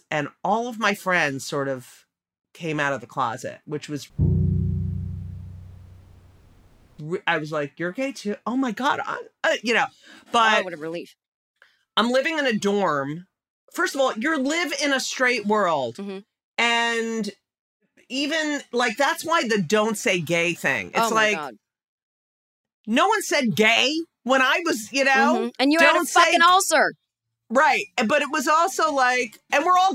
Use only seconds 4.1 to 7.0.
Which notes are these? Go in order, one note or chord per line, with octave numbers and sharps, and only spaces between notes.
C2 F#2 D#3 F#3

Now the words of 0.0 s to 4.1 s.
and all of my friends sort of came out of the closet, which was,